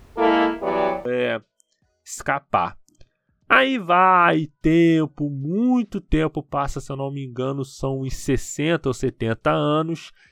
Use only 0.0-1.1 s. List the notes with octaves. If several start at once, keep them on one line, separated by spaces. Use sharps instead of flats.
G#3 A#3 E4 A4
E3 F#3 G3 B3 G4 D5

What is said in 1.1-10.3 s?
é, escapar. Aí vai tempo, muito tempo passa, se eu não me engano, são uns 60 ou 70 anos,